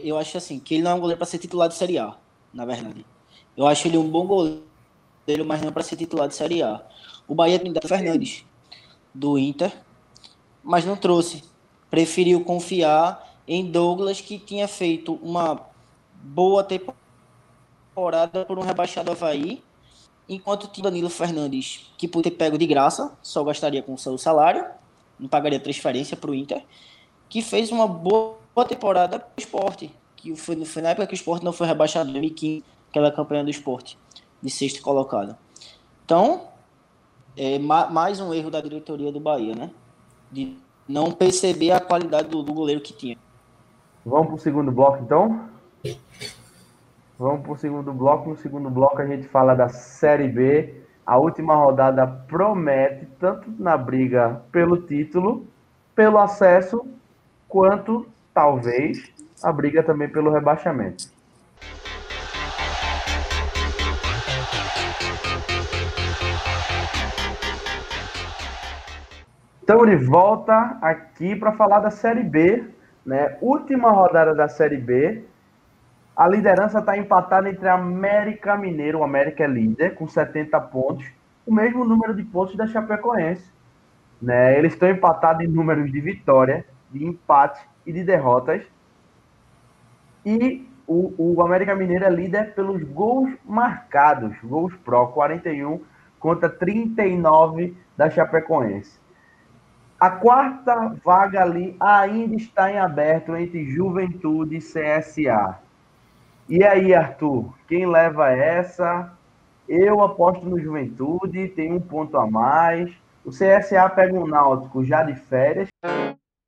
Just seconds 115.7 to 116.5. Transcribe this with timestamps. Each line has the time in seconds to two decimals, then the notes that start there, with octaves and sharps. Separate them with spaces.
115.84 F3
115.87 D3
115.91 A#3
115.94 G#3
115.97 C#4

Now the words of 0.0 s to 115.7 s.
Eu acho assim, que ele não é um goleiro para ser titular de Série A, na verdade. Eu acho ele um bom goleiro, mas não para ser titular de Série A. O Bahia tem o Fernandes, do Inter, mas não trouxe. Preferiu confiar em Douglas, que tinha feito uma boa temporada por um rebaixado Havaí, enquanto tinha Danilo Fernandes, que por ter pego de graça, só gastaria com seu salário, não pagaria transferência para o Inter, que fez uma boa temporada para o esporte, que foi, foi na época que o esporte não foi rebaixado, em 2015, aquela campanha do esporte, de sexto colocado. Então, é mais um erro da diretoria do Bahia, né? De não perceber a qualidade do, do goleiro que tinha. Vamos para o segundo bloco, então? Vamos para o segundo bloco. No segundo bloco a gente fala da Série B. A última rodada promete, tanto na briga pelo título, pelo acesso, quanto, talvez, a briga também pelo rebaixamento. Estamos de volta aqui para falar da Série B, né? Última rodada da Série B. A liderança está empatada entre América Mineiro, o América é líder, com 70 pontos, o mesmo número de pontos da Chapecoense. Né? Eles estão empatados em números de vitória, de empate e de derrotas. E o, o América Mineiro é líder pelos gols marcados, gols pró, 41 contra 39 da Chapecoense. A quarta vaga ali ainda está em aberto entre Juventude e CSA. E aí, Arthur, quem leva essa? Eu aposto no Juventude, tem um ponto a mais. O CSA pega um Náutico já de férias,